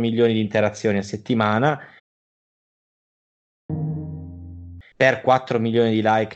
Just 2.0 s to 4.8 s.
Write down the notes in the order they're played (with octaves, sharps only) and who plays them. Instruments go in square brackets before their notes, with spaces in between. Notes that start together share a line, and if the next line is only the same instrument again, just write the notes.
[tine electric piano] F2 [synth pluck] D#3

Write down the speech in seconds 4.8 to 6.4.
per 4 milioni di like